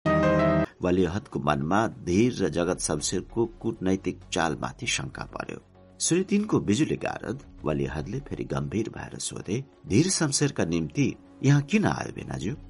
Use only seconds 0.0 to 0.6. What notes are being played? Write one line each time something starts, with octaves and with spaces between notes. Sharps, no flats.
E2 D#3 G3 D#4 D#5
C5
E5